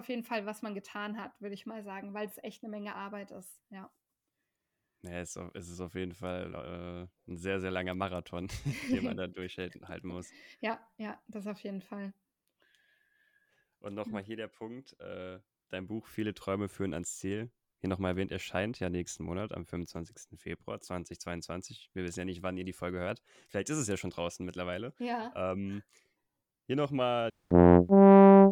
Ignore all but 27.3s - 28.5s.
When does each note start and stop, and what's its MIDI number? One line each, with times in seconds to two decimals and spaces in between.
27.52 27.77 41
27.91 28.47 55